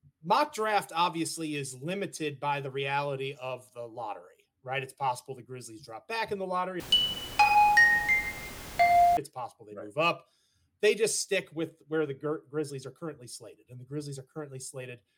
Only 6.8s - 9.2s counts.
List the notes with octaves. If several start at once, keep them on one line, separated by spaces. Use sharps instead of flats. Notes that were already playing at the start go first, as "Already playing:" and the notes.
F#7
G#5
A#6
C7
F5